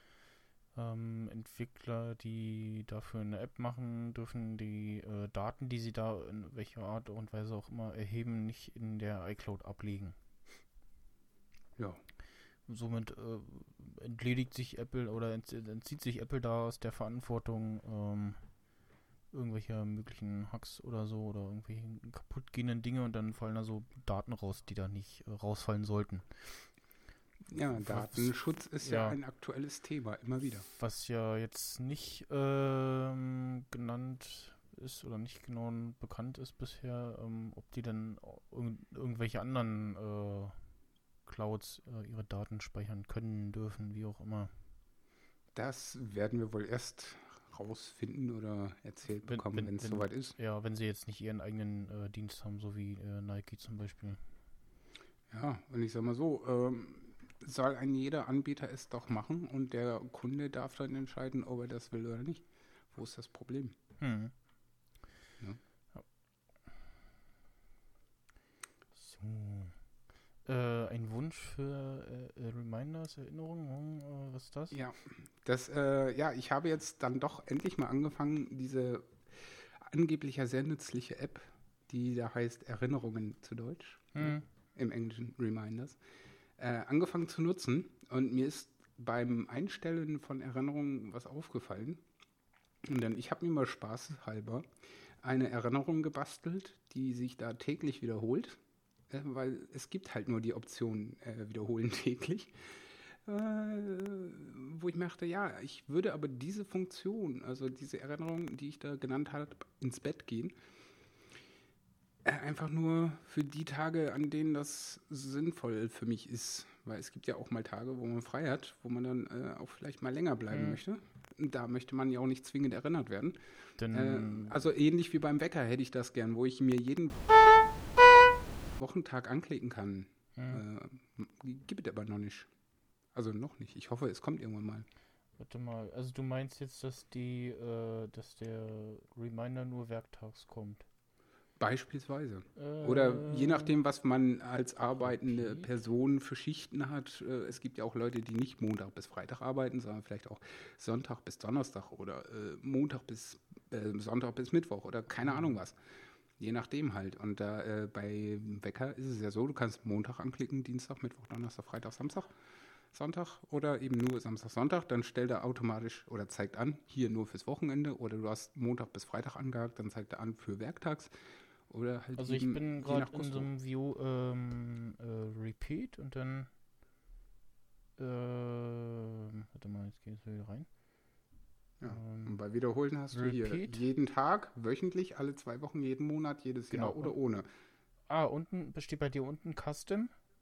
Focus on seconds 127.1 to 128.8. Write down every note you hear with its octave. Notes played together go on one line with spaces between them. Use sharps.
A4
B4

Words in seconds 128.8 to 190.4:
Wochentag anklicken kann. hm, Äh, gibt es aber noch nicht. Also noch nicht. Ich hoffe, es kommt irgendwann mal. warte mal, also du meinst jetzt, dass die, äh, dass der Reminder nur werktags kommt? Beispielsweise. Äh, Oder je nachdem, was man als arbeitende okay. Person für Schichten hat. Äh, Es gibt ja auch Leute, die nicht Montag bis Freitag arbeiten, sondern vielleicht auch Sonntag bis Donnerstag oder äh, Montag bis äh, Sonntag bis Mittwoch oder keine Ahnung was. Je nachdem halt. Und da äh, bei Wecker ist es ja so, du kannst Montag anklicken, Dienstag, Mittwoch, Donnerstag, Freitag, Samstag, Sonntag oder eben nur Samstag, Sonntag. Dann stellt er automatisch oder zeigt an, hier nur fürs Wochenende oder du hast Montag bis Freitag angehakt, dann zeigt er an für werktags. Oder halt Also ich eben bin gerade in so einem View ähm, äh, Repeat und dann ähm, warte mal, jetzt geht es wieder rein. Ja. ähm, Und bei Wiederholen hast du hier Repeat. jeden Tag, wöchentlich, alle zwei Wochen, jeden Monat, jedes Genau. Jahr oder ohne. Ah, unten besteht bei dir unten Custom.